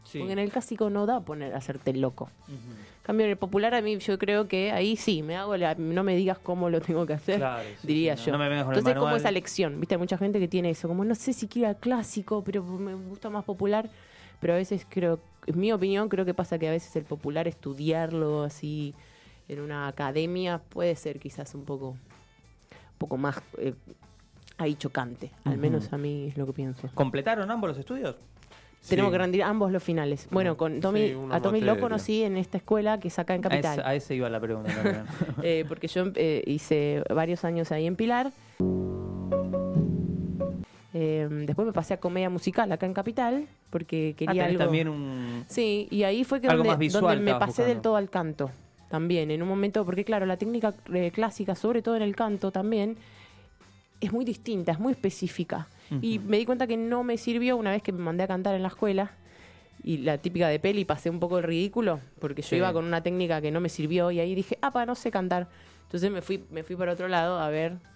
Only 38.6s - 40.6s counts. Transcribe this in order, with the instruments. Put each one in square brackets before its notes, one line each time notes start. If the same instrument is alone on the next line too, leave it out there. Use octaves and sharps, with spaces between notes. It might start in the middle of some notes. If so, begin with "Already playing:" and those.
Already playing: [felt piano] F#1 F#2 F#3
C#5
C#5
F#1 E2 B2
C#5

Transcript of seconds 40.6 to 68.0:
Eh, después me pasé a comedia musical acá en Capital, porque Ah, quería tenés algo... también un. Sí, y ahí fue que Algo donde, más visual donde me pasé del todo al canto. También, en un momento, porque claro, la técnica eh, clásica, sobre todo en el canto también, es muy distinta, es muy específica. Y me di cuenta que no me sirvió una vez que me mandé a cantar en la escuela. Y la típica de peli, pasé un poco el ridículo, porque yo Sí. iba con una técnica que no me sirvió y ahí dije, ah, pa, no sé cantar. Entonces me fui, me fui para otro lado a ver